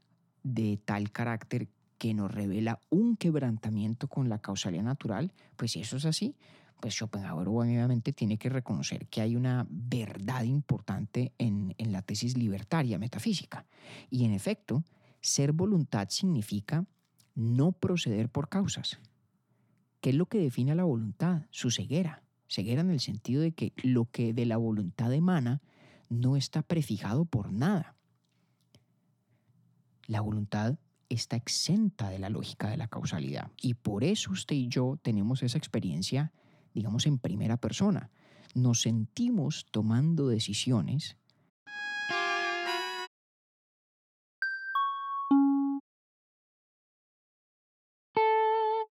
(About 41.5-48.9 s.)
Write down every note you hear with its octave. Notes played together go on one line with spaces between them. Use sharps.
G#5
F4 G4
F#4 B5
G6
C#6
C#4
A4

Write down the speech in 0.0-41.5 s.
de tal carácter que nos revela un quebrantamiento con la causalidad natural, pues si eso es así, pues Schopenhauer obviamente tiene que reconocer que hay una verdad importante en, en la tesis libertaria metafísica. Y en efecto, ser voluntad significa no proceder por causas. ¿Qué es lo que define a la voluntad? Su ceguera. Ceguera en el sentido de que lo que de la voluntad emana no está prefijado por nada. La voluntad está exenta de la lógica de la causalidad. Y por eso usted y yo tenemos esa experiencia, digamos, en primera persona. Nos sentimos tomando decisiones,